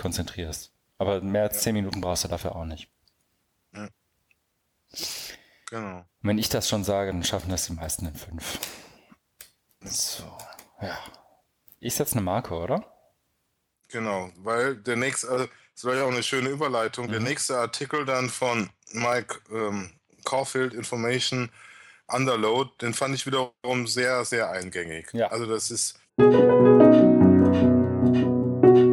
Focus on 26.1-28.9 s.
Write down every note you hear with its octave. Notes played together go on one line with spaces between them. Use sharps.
B2 G#4
B4
B3
B4
B2
G#4
C#4 D#4
F#3
F#2
B3
B2
B2
B2
B3
B2
B2 F#4